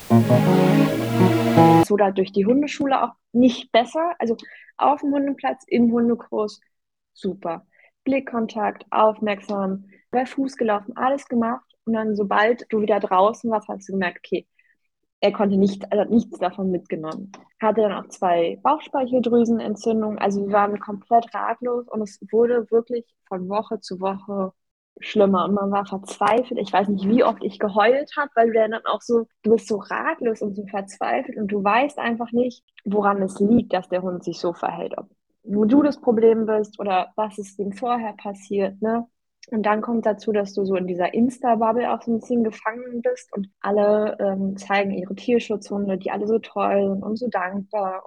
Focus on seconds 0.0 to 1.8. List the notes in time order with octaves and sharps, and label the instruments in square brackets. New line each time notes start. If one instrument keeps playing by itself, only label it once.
[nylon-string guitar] A#2 [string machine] D#3 G#3 C#4
[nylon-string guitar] B2
F#3
[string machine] A#2 A#3 E4
[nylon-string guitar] F#3
E3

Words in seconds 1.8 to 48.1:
Es wurde durch die Hundeschule auch nicht besser. Also auf dem Hundeplatz, im Hundekurs, super. Blickkontakt, aufmerksam, bei Fuß gelaufen, alles gemacht. Und dann, sobald du wieder draußen warst, hast du gemerkt, okay, er konnte nicht, also nichts davon mitgenommen. Hatte dann auch zwei Bauchspeicheldrüsenentzündungen. Also wir waren komplett ratlos und es wurde wirklich von Woche zu Woche schlimmer und man war verzweifelt. Ich weiß nicht, wie oft ich geheult habe, weil du dann auch so, du bist so ratlos und so verzweifelt und du weißt einfach nicht, woran es liegt, dass der Hund sich so verhält. Ob nur du das Problem bist oder was ist ihm vorher passiert, ne? Und dann kommt dazu, dass du so in dieser Insta-Bubble auch so ein bisschen gefangen bist und alle ähm, zeigen ihre Tierschutzhunde, die alle so toll sind und so dankbar.